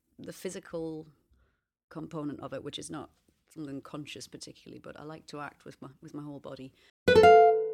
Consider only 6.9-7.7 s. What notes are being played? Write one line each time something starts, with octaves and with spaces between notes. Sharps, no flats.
B4
A4
F5